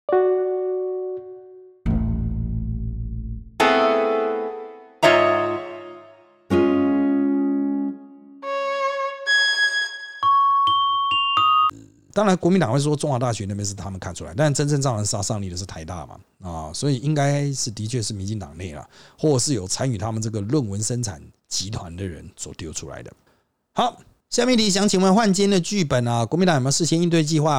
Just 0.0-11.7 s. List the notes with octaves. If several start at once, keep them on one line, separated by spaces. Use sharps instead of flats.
F#4 D5
D#1 A1
A3 B3 C4 E4 G#4 A4
G#2 F4 C#5 D#5 E5 A#5
G#3 C#4 F4 D#5
C#5
G#6
C#6
G7
F7
D#6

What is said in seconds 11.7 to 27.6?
当然国民党会说中华大学那边是他们看出来，但真正造成杀上力的是台大嘛啊，所以应该是的确是民进党内了，或是有参与他们这个论文生产集团的人所丢出来的。好。下面一题想请问换监的剧本啊，国民党有没有事先应对计划？